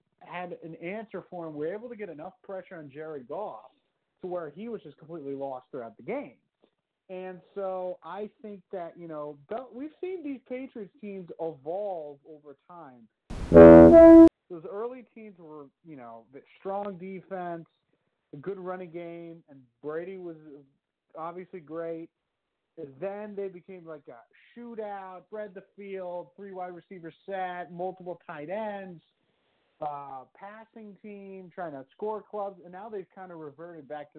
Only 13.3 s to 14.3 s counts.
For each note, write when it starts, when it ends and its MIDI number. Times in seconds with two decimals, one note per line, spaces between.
13.53 13.86 40
13.91 14.23 64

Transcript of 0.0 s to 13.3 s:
had an answer for him. We were able to get enough pressure on Jared Goff to where he was just completely lost throughout the game. And so I think that, you know, we've seen these Patriots teams evolve over time.